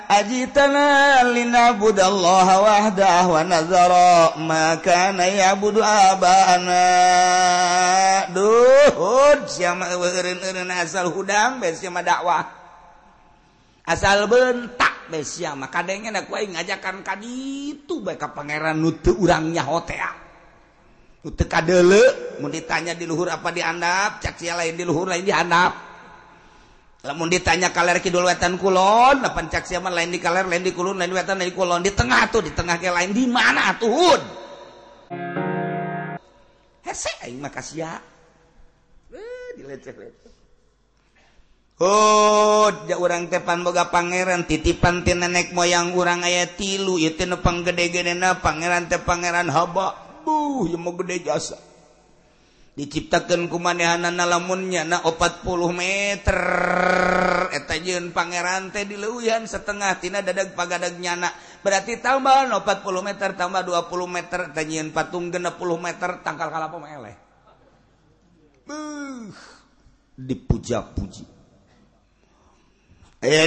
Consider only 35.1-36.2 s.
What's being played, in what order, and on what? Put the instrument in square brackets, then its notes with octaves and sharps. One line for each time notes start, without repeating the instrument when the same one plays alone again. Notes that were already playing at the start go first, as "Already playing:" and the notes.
Already playing: [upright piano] C#3 F3
D#3 F#3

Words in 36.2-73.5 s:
hese aing makasih ya eh dileceh leceh Hud oh, ja urang tepan boga pangeran titipan ti nenek moyang urang aya tilu ieu teh nu panggede-gedena pangeran teh pangeran haba buh ieu mah gede jasa. Diciptakan kumanehanan lamunnya na 40 meter. Etajun Pangeran teh diluyan setengah tina dadag pagadag nyana berarti tambah 40 meter tambah 20 meter. Tanyian patung 60 meter tangkal kalapa meleh uh, dipuja-puji. Aya